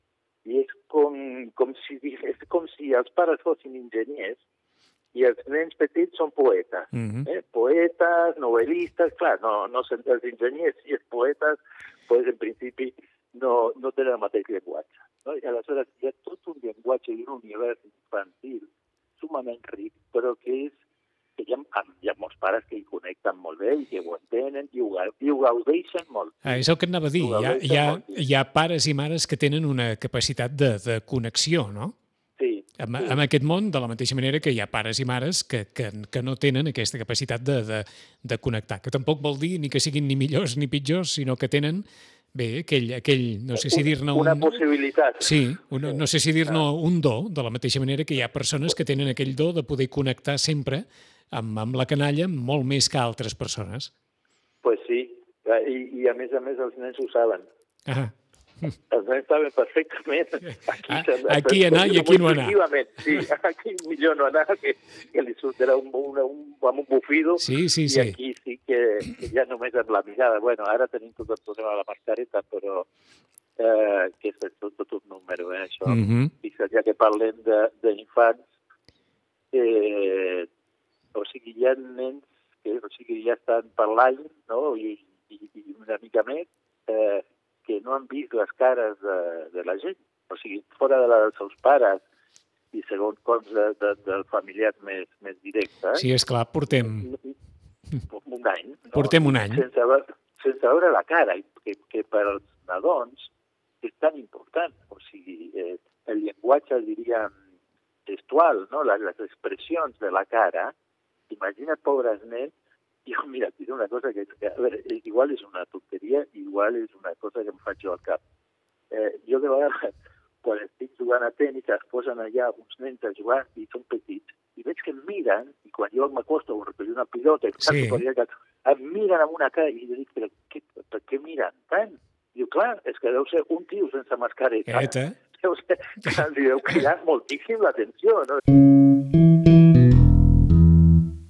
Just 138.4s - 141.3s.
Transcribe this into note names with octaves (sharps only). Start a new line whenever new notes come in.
C#3
E3
E3
B2
E1
E2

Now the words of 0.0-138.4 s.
i és com, com, si, és com si els pares fossin enginyers i els nens petits són poetes. Mhm. Eh? Poetes, novel·listes, clar, no, no són els enginyers i els poetes, pues, en principi no, no tenen el mateix llenguatge. No? I aleshores hi ha tot un llenguatge i un univers infantil sumament ric, però que és que hi ha, hi ha molts pares que hi connecten molt bé i que ho entenen i ho, i ho gaudeixen molt. Ah, és el que et anava a dir. Hi ha, hi, ha, hi ha pares i mares que tenen una capacitat de, de connexió, no? Sí, amb, amb aquest món, de la mateixa manera que hi ha pares i mares que, que, que no tenen aquesta capacitat de, de, de connectar, que tampoc vol dir ni que siguin ni millors ni pitjors, sinó que tenen bé, aquell, aquell no sé si dir-ne un... Una possibilitat. Sí, un, no sé si dir-ne un do, de la mateixa manera que hi ha persones que tenen aquell do de poder connectar sempre amb, amb la canalla molt més que altres persones. Pues sí, i, i a més a més els nens ho saben. Ah, Els nens saben perfectament aquí, Ah, s'han de- aquí anar i aquí no anar. Efectivament, Sí, aquí millor no anar, que, que li sortirà un, un, un, amb un bufido, sí, sí, i sí. aquí sí que, que ja només amb la mirada. Bueno, ara tenim tot el problema de la mascareta, però eh, que és tot, tot un número, eh, això. Mm -hmm. Fixa't, ja que parlem de- d'infants, eh, o sigui, hi ha nens que o sigui, ja estan per l'any, no?, I, i, i una mica més, eh, que no han vist les cares de, de la gent. O sigui, fora de la dels seus pares i segons com de, de, del familiar més, més directe. Eh? Sí, és clar, portem, un any. No? portem un any. Sense, sense veure la cara, que, que per als nadons és tan important. O sigui, eh, el llenguatge, diríem, gestual, no? les, les expressions de la cara, imagina't, pobres nens, jo, mira, et diré una cosa que, que a veure, igual és una tonteria, igual és una cosa que em faig jo al cap. Eh, jo de vegades, quan estic jugant a tenis, es posen allà uns nens a jugar i són petits, i veig que em miren, i quan jo m'acosto a recollir una pilota, Sí. allà, em miren amb una cara, i jo dic, però què, per què miren tant? Diu, clar, és que deu ser un tio sense mascareta. Eta. Deu ser, li deu cridar moltíssim l'atenció, no?